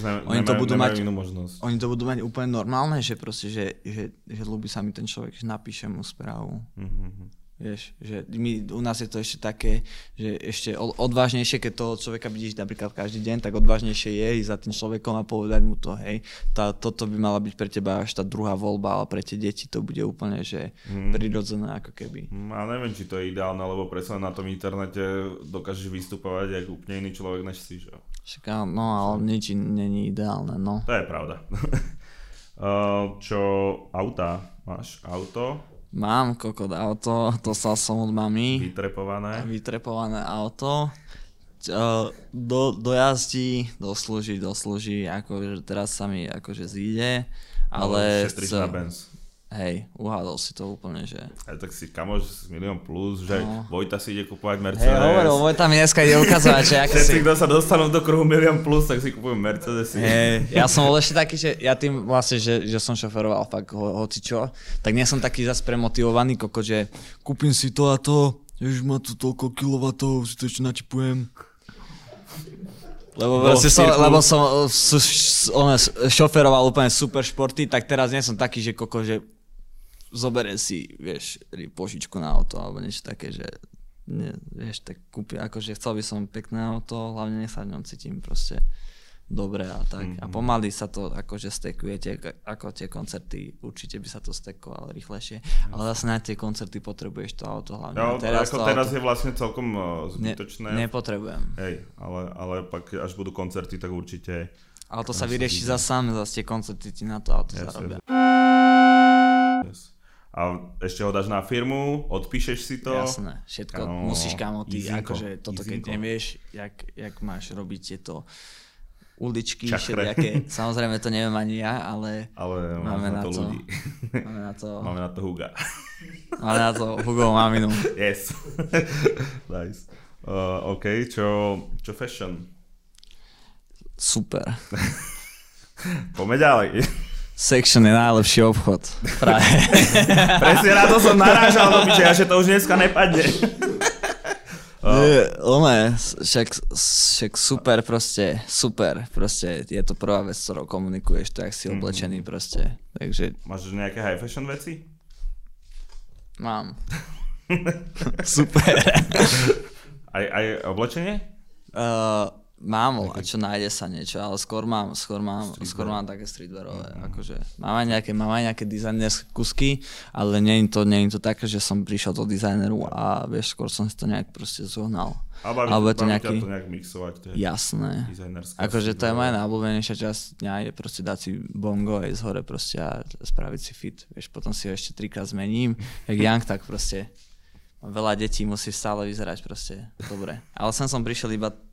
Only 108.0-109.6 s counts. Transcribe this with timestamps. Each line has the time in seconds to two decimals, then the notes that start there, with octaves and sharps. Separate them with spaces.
108.10 C4 F#5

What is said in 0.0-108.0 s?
ne, oni nemajú, to budú mať inú možnosť. Oni to budú mať úplne normálne, že proste, že, že, že ľúbi sa mi ten človek, že napíšem mu správu. Mhm. Vieš, že my, u nás je to ešte také, že ešte odvážnejšie, keď toho človeka vidíš napríklad každý deň, tak odvážnejšie je ísť za tým človekom a povedať mu to, hej, tá, toto by mala byť pre teba až tá druhá voľba, ale pre tie deti to bude úplne, že Mhm. prirodzené ako keby. Mm, A neviem, či to je ideálne, lebo predsa na tom internete dokážeš vystupovať ako úplne iný človek než si, že? Však no, ale nič není ideálne, no. To je pravda. Čo auta? Máš auto Mám kokot auto, dostal som od mami. vytrepované? vytrepované auto. Čo, do, dojazdí, doslúži, doslúži, akože teraz sa mi akože zíde, ale šetríš chcel- na benz. Hej, uhádol si to úplne, že... Aj tak si kamoš z milión plus, že No. Vojta si ide kupovať Mercedes. Hej, hovoril, Vojta mi dneska ide ukazovať, že Všetci, si... kto sa dostanú do kruhu milión plus, tak si kupujú Mercedesy. Hej, ja som bol ešte taký, že ja tým vlastne, že, že som šoferoval fakt ho, hoci čo, tak nie som taký zase premotivovaný, koko, že kúpim si to a to, ježiš má tu toľko kilovatov, si to ešte načipujem. Lebo, proste som, lebo som uh, s- s- one, s- šoferoval úplne super športy, tak teraz nie som taký, že koko, že zobere si, vieš, požičku na auto alebo niečo také, že nie, vieš, tak kúpi, akože chcel by som pekné auto, hlavne nech sa v ňom cítim proste dobre a tak. Mhm. A pomaly sa to akože stekuje, tie, ako tie koncerty, určite by sa to stekovalo rýchlejšie, ale zase na tie koncerty potrebuješ to auto hlavne. No, A teraz, ako to teraz auto je vlastne celkom ne, zbytočné. nepotrebujem. Hej, ale, ale pak až budú koncerty, tak určite... Ale to sa vyrieši za sám, zase tie koncerty ti na to auto Yes, zarobia.